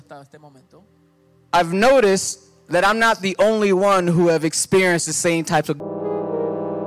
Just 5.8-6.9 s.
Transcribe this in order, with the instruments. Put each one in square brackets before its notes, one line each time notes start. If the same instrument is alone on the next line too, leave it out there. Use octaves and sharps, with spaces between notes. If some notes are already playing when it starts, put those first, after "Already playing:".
Already playing: [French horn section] G#2 E3 G3
G#4
A#4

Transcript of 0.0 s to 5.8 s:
hasta este momento, I've noticed that I'm not the only one who have experienced the same types of